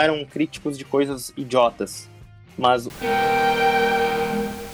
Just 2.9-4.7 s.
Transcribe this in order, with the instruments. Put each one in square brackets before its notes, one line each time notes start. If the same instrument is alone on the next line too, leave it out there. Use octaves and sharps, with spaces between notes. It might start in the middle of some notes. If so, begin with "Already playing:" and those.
[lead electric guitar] G#3 B3 [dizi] A#4 [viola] G5